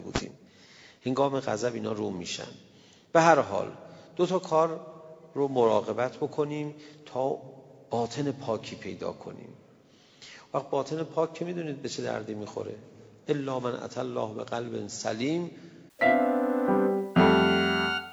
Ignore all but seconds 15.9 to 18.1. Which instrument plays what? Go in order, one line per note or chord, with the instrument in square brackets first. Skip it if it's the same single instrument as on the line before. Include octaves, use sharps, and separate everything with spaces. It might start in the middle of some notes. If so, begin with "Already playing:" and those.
[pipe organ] B3 C4 D4 [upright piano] E5 F5 B6
[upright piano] G3
[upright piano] F2 G3 A3 [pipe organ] F#5 F6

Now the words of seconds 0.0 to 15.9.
بودیم. هنگام غضب اینا رو میشن. به هر حال دو تا کار رو مراقبت بکنیم تا باطن پاکی پیدا کنیم. وقت باطن پاک که می‌دونید به چه دردی می‌خوره. الا من ات الله به قلب سلیم.